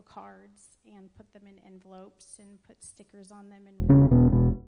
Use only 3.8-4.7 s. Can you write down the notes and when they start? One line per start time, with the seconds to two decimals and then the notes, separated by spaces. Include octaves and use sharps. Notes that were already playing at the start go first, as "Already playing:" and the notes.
Already playing: E1
3.89 C#3 C#4
4.11 E1 B2 B3
4.32 B2 B3